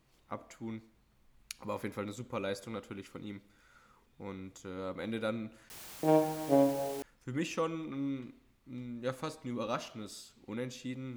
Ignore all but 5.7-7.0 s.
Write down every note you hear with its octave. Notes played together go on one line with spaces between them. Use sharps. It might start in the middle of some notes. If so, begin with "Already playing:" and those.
D#3
C#3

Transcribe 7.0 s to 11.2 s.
für mich schon ein, ja, fast ein überraschendes Unentschieden.